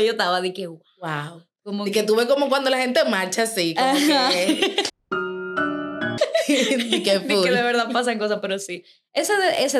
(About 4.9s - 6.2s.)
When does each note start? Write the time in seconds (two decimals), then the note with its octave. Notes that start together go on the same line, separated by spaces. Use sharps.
5.11 F#3 D#6 F6
5.57 D4 E6 F#6
6.01 A#2 F#6 G#6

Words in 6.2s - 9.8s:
y que de que de verdad pasan cosas, pero sí. Ese de, ese